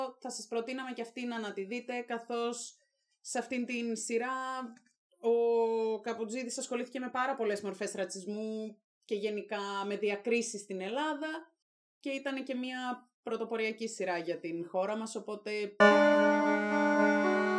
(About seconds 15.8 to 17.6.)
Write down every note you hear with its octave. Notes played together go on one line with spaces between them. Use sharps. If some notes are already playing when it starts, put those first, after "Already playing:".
Already playing: G#3 D5
D4
G#3
G#3
D4
G#3
F#4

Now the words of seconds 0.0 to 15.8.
θα σας προτείναμε και αυτή να τη δείτε, καθώς σε αυτήν την σειρά ο Καπουτζίδης ασχολήθηκε με πάρα πολλές μορφές ρατσισμού και γενικά με διακρίσεις στην Ελλάδα και ήταν και μια πρωτοποριακή σειρά για την χώρα μας, οπότε